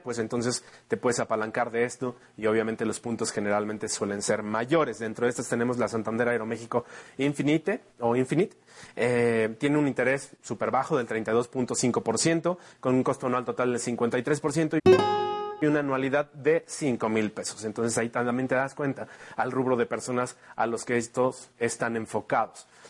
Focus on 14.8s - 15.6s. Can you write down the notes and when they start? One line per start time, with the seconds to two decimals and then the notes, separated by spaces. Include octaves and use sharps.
14.86 F#4
14.92 C5
14.99 G#4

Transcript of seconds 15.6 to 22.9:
y una anualidad de 5 mil pesos. Entonces ahí también te das cuenta al rubro de personas a los que estos están enfocados.